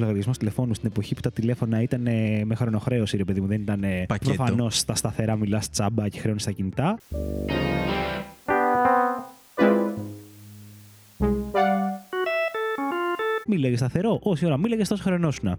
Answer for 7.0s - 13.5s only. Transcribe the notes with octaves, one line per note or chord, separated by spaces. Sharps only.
G1 D2 D5
C#3 F3 D#4
E3 G3 C4
B3 D4 G4
C4
G#3 C4 E4 F4 B4 D5
G#2
C2 G#3
G3 D5 F5 F#5
F#4
E5
A4
C#4
F4
A4